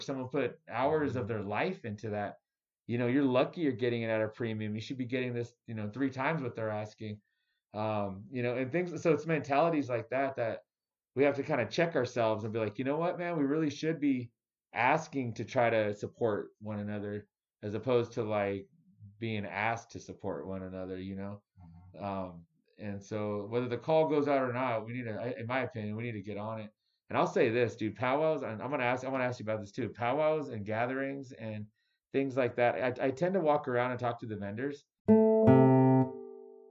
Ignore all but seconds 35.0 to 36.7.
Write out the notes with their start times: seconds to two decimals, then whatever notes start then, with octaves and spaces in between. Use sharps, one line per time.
35.08 A3
35.47 C3